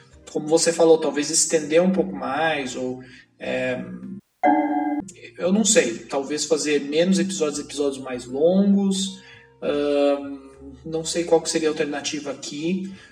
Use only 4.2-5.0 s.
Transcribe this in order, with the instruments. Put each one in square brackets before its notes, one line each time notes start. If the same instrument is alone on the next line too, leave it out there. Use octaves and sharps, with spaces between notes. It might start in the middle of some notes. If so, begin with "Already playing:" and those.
[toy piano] D4 D#4 D5 F#5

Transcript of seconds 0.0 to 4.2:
Como você falou, talvez estender um pouco mais, ou é,